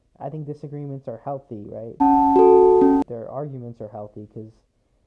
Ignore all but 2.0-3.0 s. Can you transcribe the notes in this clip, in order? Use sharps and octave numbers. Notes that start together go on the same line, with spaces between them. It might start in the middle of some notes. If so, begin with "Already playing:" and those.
Already playing: C#4 F#5 A5
F#4 A4
C#4